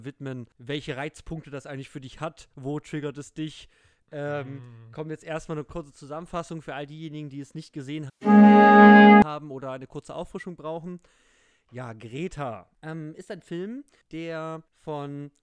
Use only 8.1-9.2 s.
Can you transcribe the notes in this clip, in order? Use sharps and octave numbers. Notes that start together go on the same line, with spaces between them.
G#3 A#3 C#4 G#4 D#5